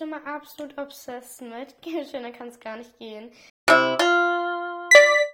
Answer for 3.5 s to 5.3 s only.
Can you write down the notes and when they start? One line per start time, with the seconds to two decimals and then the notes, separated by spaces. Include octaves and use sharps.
3.68 C3 E4
3.99 F4
4.91 D5 B6